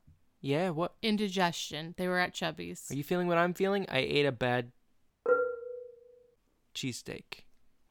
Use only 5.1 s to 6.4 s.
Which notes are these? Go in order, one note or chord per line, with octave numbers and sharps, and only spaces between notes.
A#4 B4